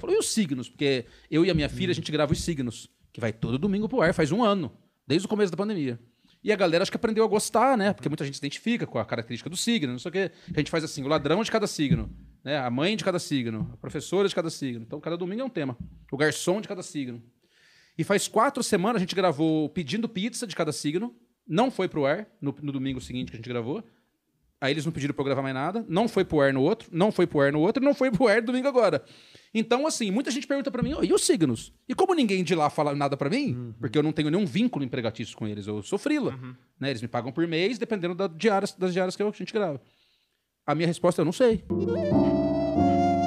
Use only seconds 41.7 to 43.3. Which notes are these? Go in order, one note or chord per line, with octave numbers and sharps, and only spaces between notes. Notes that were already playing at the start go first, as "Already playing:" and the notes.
Already playing: G2 F3 A3 E4
G4
A#4
E5
D5
C#2 C#3 G3 D4 F4 E5
G2 F3 C#4 F5